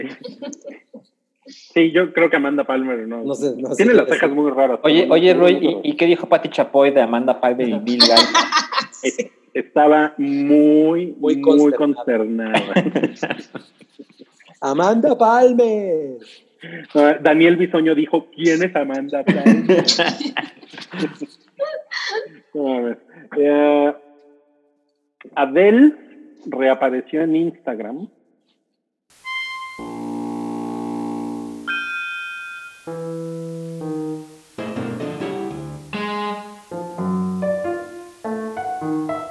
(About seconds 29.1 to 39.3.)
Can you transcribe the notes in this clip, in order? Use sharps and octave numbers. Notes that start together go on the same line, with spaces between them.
C6
A#1
F6 G6 D#7
E3
D#3
A3 A#3 E4 G#4 C5 D#5
G2 B2 A3 A#3 C4 D4
D3 F3 A4 D#5
G3 E4 G4 C#5 F#5
D2
G#3
F3
F#2
D5
F4
A3
F#5
D#3
E5